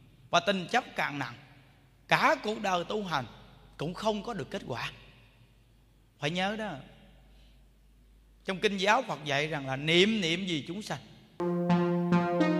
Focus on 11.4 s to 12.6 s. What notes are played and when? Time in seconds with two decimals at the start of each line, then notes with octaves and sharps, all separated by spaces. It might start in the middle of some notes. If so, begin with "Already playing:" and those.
Already playing: F3
11.69 F3
12.12 F3
12.40 D#4